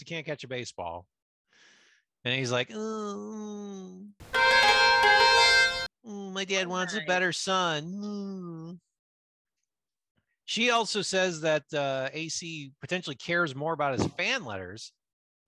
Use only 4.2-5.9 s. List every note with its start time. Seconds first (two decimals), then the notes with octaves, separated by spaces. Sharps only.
4.34 A#4 C5
4.51 C#5
4.63 G#4
4.68 A#4
5.02 G#4 C5
5.20 A#4
5.37 F5